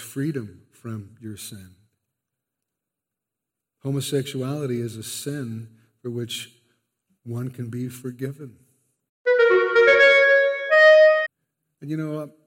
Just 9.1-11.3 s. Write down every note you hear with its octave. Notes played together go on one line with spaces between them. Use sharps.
B4
A#4
F#4
A#4
C#5
C#5
D#5